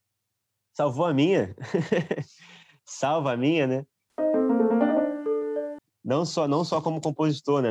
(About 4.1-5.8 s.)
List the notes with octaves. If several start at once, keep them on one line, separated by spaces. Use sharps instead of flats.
D#4 C5
C4 A4
A#3 C5
A3
C5
A#3
D4 G5
D#4
D4 C5
D5
A4
A4
D5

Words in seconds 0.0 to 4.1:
Salvou a minha? Salva a minha, né?